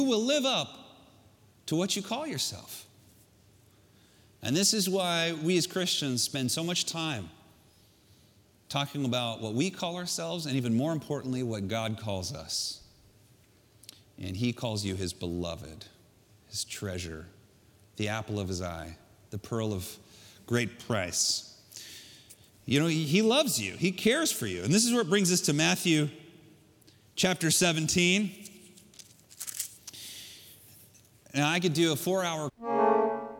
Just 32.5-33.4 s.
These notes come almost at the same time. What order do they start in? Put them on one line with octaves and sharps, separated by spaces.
A#3 C#4 C#3 A3